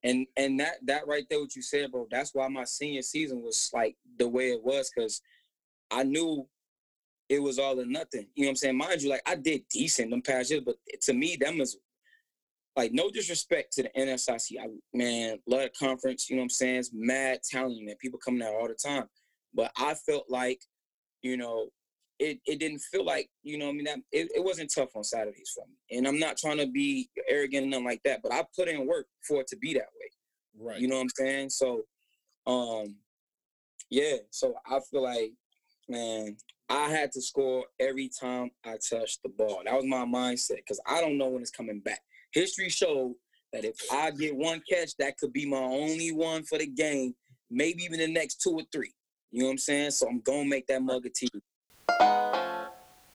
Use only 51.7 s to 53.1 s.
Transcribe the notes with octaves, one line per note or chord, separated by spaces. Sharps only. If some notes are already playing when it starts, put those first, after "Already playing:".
F5
G#3 B3 D#4 F#5
F3 A3 C#4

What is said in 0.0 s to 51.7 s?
And and that that right there, what you said, bro. That's why my senior season was like the way it was, because I knew it was all or nothing. You know what I'm saying? Mind you, like I did decent them past years, but to me, them is like no disrespect to the NSIC. I man, love the conference, you know what I'm saying? It's mad talent, man. People coming out all the time. But I felt like, you know, it, it didn't feel like, you know, I mean, that it, it wasn't tough on Saturdays for me. And I'm not trying to be arrogant or nothing like that, but I put in work for it to be that way. Right. You know what I'm saying? So, um, yeah. So I feel like, man, I had to score every time I touched the ball. That was my mindset because I don't know when it's coming back. History showed that if I get one catch, that could be my only one for the game, maybe even the next two or three. You know what I'm saying? So I'm gonna make that mug of tea.